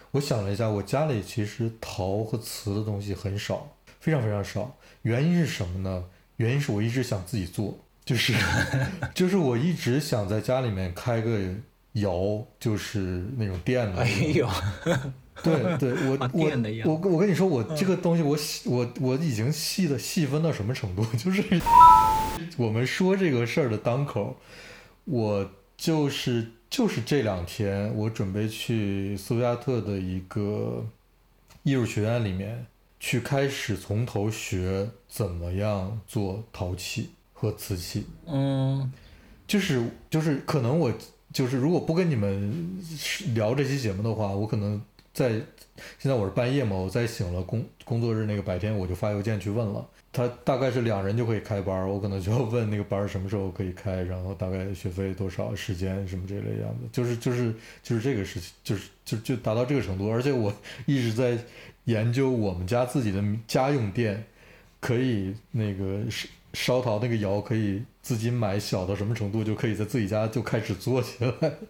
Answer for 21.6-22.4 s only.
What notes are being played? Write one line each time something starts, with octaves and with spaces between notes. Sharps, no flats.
A#5
B5
E6
A5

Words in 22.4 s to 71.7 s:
我们说这个事儿的当口，我就是就是这两天我准备去斯图加特的一个艺术学院里面去开始从头学怎么样做陶器和瓷器。嗯，就是就是可能我就是如果不跟你们聊这期节目的话，我可能在现在我是半夜嘛，我在醒了工工作日那个白天，我就发邮件去问了，他大概是两人就可以开班，我可能就要问那个班什么时候可以开，然后大概学费多少，时间什么这类样子，就是就是就是这个事情，就是就就达到这个程度，而且我一直在研究我们家自己的家用电。可以那个烧烧陶那个窑可以自己买小到什么程度，就可以在自己家就开始做起来。